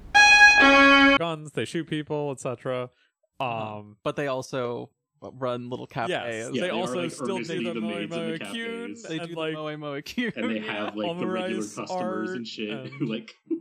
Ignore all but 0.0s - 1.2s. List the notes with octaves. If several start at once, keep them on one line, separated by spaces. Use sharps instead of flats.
G#5
C#4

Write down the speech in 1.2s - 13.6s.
guns they shoot people etc Uh-huh. um But they also run little cafes. yes Yeah, they, they also like, still earnestly do the the Moe maids Moe the They do like the Moe Moe Q. And they have like the regular customers and shit and- who like